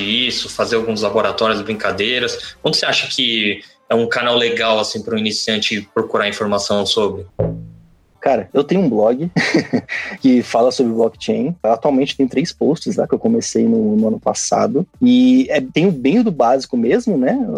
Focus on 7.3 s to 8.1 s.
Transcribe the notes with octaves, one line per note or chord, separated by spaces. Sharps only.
A1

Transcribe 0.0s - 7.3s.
isso, fazer alguns laboratórios, brincadeiras, como você acha que é um canal legal assim para o iniciante procurar informação sobre?